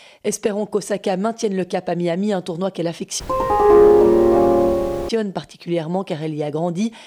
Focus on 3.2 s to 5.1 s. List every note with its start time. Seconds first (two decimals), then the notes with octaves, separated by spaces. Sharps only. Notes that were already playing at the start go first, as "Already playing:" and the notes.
3.29 C5
3.40 A#4
3.50 G#4
3.59 G4
3.70 A#2 G3 A#3 C#4 F4
4.00 A#2 G3 A#3 C#4
4.31 A#2 G3 A#3 C#4